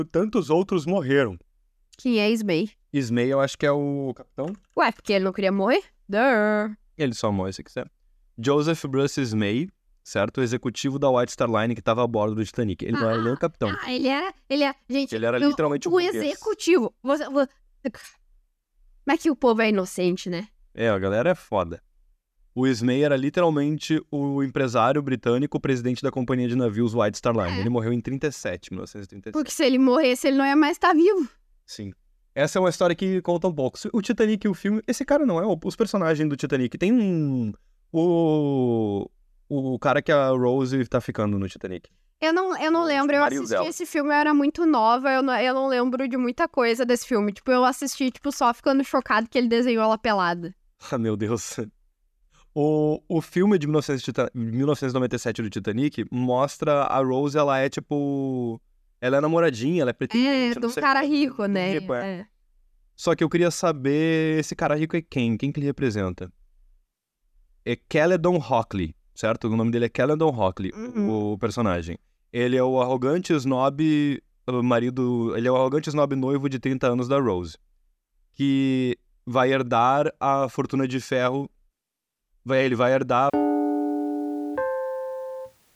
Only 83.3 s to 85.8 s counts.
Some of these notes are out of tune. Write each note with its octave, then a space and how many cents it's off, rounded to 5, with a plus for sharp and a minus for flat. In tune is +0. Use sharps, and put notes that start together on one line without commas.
D4 +0 G#4 +0 F#5 -20
C5 +0 A5 +0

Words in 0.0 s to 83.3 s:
tantos outros morreram? Quem é Ismay? Ismay, eu acho que é o capitão. Ué, porque ele não queria morrer? Duh. Ele só morre se quiser. Joseph Bruce Ismay, certo? O executivo da White Star Line que estava a bordo do Titanic. Ele não era nem o capitão. Ah, ele era. Ele era. Gente, Ele era literalmente um o burguês. executivo. Você, vo- Como é que o povo é inocente, né? É, a galera é foda. O Ismay era literalmente o empresário britânico, presidente da companhia de navios White Star Line. É. Ele morreu em 37, 1937. Porque se ele morresse, ele não ia mais estar vivo. Sim. Essa é uma história que conta um pouco. O Titanic, o filme. Esse cara não é. o- Os personagens do Titanic. Tem um. O. O cara que a Rose tá ficando no Titanic. Eu não, eu não O lembro, eu assisti dela. esse filme, eu era muito nova, eu não, eu não lembro de muita coisa desse filme. Tipo, eu assisti, tipo, só ficando chocado que ele desenhou ela pelada. Ah, meu Deus. O, o filme de 1900 Tita- 1997 do Titanic mostra a Rose, ela é tipo. Ela é namoradinha, ela é pretendente. É, de um sei cara rico, né? Rico, é. É. Só que eu queria saber esse cara rico é quem? Quem que ele representa? É Caledon Hockley, certo? O nome dele é Caledon Hockley, Uhum. o personagem. Ele é o arrogante snob marido... Ele é o arrogante snob noivo de 30 anos da Rose. Que vai herdar a fortuna de ferro... Vai, ele vai herdar